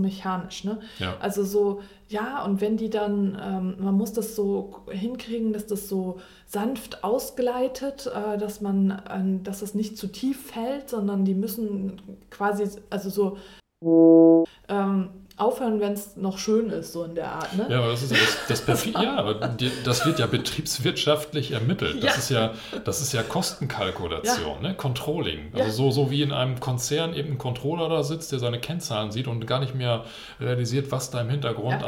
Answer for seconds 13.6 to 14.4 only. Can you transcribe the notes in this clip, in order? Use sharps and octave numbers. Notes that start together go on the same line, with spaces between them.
E3